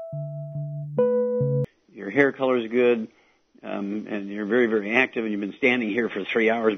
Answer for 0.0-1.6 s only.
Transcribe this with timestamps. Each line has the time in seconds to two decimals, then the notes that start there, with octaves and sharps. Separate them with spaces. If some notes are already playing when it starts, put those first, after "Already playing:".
Already playing: E5
0.13 D3
0.55 D3
0.97 A3 B4
1.41 C#3